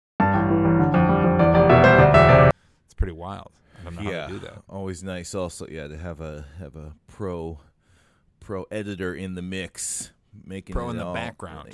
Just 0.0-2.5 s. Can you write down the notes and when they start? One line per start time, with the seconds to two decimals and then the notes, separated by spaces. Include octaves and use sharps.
0.20 G2 A5
0.34 A1
0.50 E3
0.65 A1
0.79 D3
0.94 F2
1.09 G3
1.24 F2
1.39 E2 D5
1.54 F1 D5
1.69 B2 E5
1.84 G3 C5
1.99 D2 D5
2.14 E1 E5
2.29 C3 D5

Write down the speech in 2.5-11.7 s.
it's pretty wild. I don't know yeah, how to do that. always nice. Also, yeah, to have a have a pro pro editor in the mix, making Pro it in the all- background.